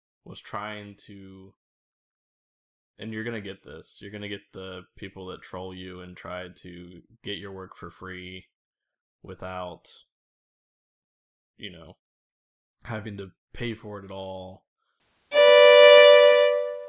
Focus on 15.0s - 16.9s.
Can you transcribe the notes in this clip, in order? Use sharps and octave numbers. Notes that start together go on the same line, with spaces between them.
B4 D5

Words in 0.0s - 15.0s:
was trying to. And you're going to get this. You're going to get the people that troll you and try to get your work for free without, you know, having to pay for it at all